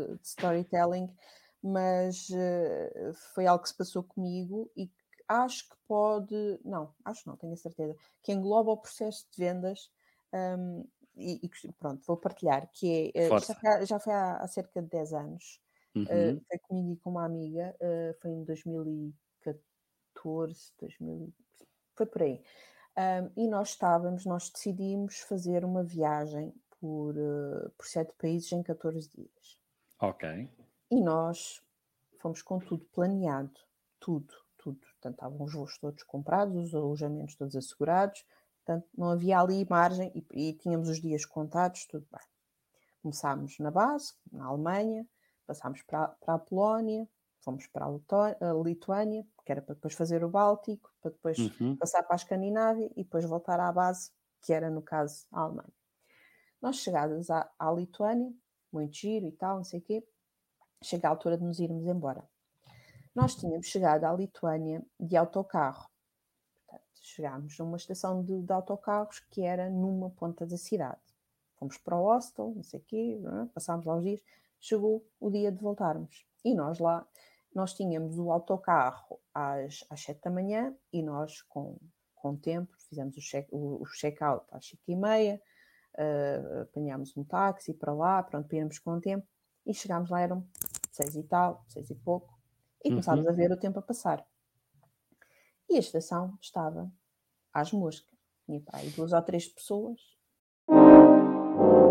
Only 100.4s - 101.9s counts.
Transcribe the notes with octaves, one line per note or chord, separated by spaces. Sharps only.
D3 G3 C4 D#4
G2 D#3 F#3 A3 C4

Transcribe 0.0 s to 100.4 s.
storytelling, mas uh, foi algo que se passou comigo e que acho que pode, não, acho não, tenho a certeza, que engloba o processo de vendas um, e, e pronto, vou partilhar, que é, Força. já foi, há- já foi há, há cerca de 10 anos, Uhum. Uh, foi comigo e com uma amiga, uh, foi em 2014, 2000, foi por aí. Um, e nós estávamos, nós decidimos fazer uma viagem por, uh, por sete países em 14 dias. Ok. E nós fomos com tudo planeado, tudo, tudo. Portanto, estavam os voos todos comprados, os alojamentos todos assegurados, portanto, não havia ali margem e, e tínhamos os dias contados, tudo bem. Começámos na base, na Alemanha, passámos para, para a Polónia, fomos para a, Lituânia, que era para depois fazer o Báltico, para depois Uhum. passar para a Escandinávia e depois voltar à base, que era no caso a Alemanha. Nós chegadas à, à Lituânia, muito giro e tal, não sei o quê, chega a altura de nos irmos embora. Nós tínhamos chegado à Lituânia de autocarro. Portanto, chegámos numa estação de, de autocarros que era numa ponta da cidade. Fomos para o hostel, não sei o quê, é? passámos lá os dias, chegou o dia de voltarmos. E nós lá, nós tínhamos o autocarro às, às 7 da manhã e nós, com, com tempo, fizemos o check- check-out às 5 e meia, uh, apanhámos um táxi para lá, pronto, para irmos com tempo, e chegámos lá, eram seis e tal, seis e pouco, e começámos Uhum. a ver o tempo a passar. E a estação estava às moscas. Tinha para aí duas ou três pessoas,